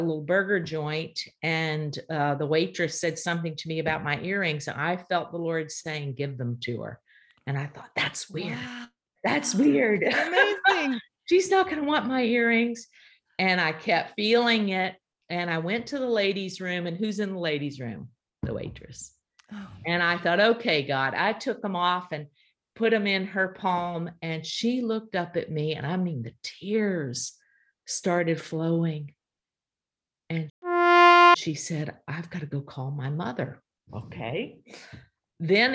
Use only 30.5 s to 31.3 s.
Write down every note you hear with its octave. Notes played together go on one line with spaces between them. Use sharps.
F4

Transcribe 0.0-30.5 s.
little burger joint and uh, the waitress said something to me about my earrings and i felt the lord saying give them to her and i thought that's weird wow. that's weird amazing she's not going to want my earrings and i kept feeling it and i went to the ladies room and who's in the ladies room the waitress oh. and i thought okay god i took them off and put them in her palm and she looked up at me and i mean the tears started flowing. And